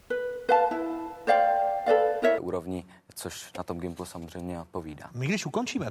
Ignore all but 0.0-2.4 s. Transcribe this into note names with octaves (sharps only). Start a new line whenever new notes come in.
B4
B4 F5 A5
E4
C5 D5 F5 G5
A4 B4 D5 F5
E4 A#4 C#5 E5